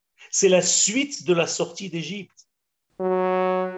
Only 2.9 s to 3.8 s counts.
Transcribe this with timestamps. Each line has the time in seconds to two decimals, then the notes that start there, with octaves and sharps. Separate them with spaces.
3.00 F#3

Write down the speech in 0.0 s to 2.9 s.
C'est la suite de la sortie d'Égypte.